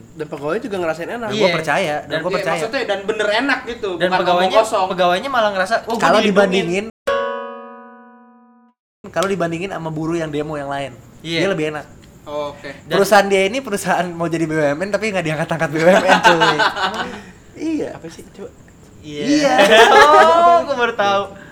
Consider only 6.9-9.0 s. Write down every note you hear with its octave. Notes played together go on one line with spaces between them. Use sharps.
A#3 B3 C#5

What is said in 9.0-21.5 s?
kalau dibandingin sama buruh yang demo yang lain Iya. dia lebih enak Oh, Oke. Dan- perusahaan dia ini perusahaan mau jadi BUMN tapi nggak diangkat-angkat BUMN cuy iya Apa sih? Coba. Iya. Iya. oh, gue baru tahu.